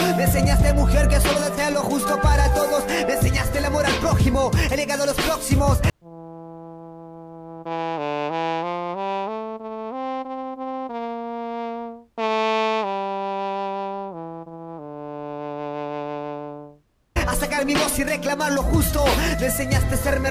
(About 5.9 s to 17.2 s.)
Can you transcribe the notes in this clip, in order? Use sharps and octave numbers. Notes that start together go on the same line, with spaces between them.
E3
E3
D3
E3
F3
G3
A3
A3
C4
C4
C4
A#3
A3
G3
E3
E3
D3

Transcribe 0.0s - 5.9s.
Me enseñaste, mujer, que solo desea lo justo para todos. Me enseñaste el amor al prójimo, el legado a los próximos,